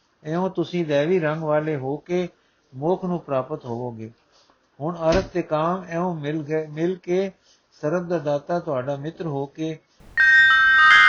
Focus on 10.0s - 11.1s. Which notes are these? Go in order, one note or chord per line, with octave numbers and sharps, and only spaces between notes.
G6 A#6
E6
D#6
F#6 G#6 C7 G7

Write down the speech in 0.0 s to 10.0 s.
ਐਉਂ ਤੁਸੀਂ ਦੇਵੀ ਰੰਗ ਵਾਲੇ ਹੋ ਕੇ ਮੋਖ ਨੂੰ ਪ੍ਰਾਪਤ ਹੋਵੋਗੇ। ਹੁਣ ਅਰਥ ਤੇ ਕਾਮ ਐਉਂ ਮਿਲ ਗਏ, ਮਿਲ ਕੇ ਸਰਬ ਦਾ ਦਾਤਾ ਤੁਹਾਡਾ ਮਿੱਤਰ ਹੋ ਕੇ